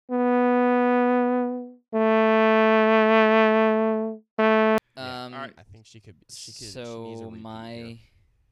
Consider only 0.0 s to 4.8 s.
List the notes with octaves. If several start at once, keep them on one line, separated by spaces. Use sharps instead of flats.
B3
A3
A3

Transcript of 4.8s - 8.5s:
Yeah, Um, alright. I think she could. She could. she needs a so repeat here. my